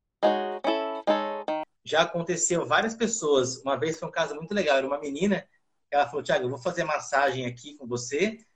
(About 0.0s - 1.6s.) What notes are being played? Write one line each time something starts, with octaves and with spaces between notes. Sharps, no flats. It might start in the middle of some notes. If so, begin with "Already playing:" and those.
G#3 D#4 F#4 C#5
C#4 E4 A4
G#3 D#4 A4 C#5
D#3